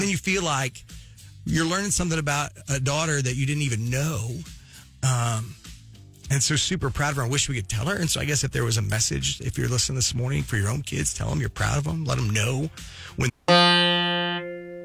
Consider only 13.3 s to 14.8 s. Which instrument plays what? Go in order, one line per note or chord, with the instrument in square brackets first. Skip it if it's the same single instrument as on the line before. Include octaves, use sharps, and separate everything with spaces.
[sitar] F3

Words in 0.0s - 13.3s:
then you feel like you're learning something about a daughter that you didn't even know. Um, and so super proud of her. I wish we could tell her. And so I guess if there was a message, if you're listening this morning for your own kids, tell them you're proud of them. Let them know when